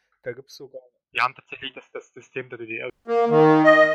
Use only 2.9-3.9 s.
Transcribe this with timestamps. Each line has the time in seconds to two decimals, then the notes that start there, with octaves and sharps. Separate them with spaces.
3.08 A#3
3.30 D#3
3.64 D#5